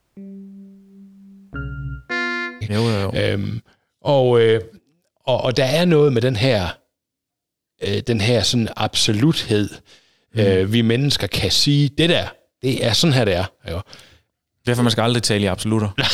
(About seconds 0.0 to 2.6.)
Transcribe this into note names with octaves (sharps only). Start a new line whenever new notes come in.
G3
B1 C#3 F6
B3 F4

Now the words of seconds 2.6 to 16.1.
Ikke? Jo, jo, jo. Øhm, og, øh, og, og der er noget med den her, øh, den her sådan absoluthed, mm. øh, vi mennesker kan sige, det der, det er sådan her, det er. Ikke? Derfor man skal aldrig tale i absolutter.